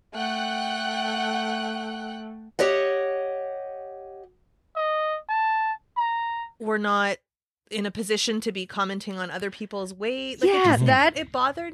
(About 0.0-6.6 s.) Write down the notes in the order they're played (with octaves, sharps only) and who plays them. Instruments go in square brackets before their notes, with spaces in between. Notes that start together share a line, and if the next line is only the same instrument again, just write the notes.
[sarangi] A3 [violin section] F#5 G5 F#6
[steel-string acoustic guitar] G4 C#5 D#5 F#5
[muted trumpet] D#5
A5
A#5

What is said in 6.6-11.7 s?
were not in a position to be commenting on other people's weight. Like, it yeah. just- mm-hmm. That it bothered